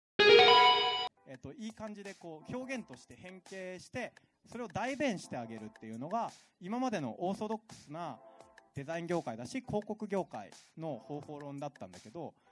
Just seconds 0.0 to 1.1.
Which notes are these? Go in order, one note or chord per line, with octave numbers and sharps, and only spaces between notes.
G#4
A#4
F#5
B5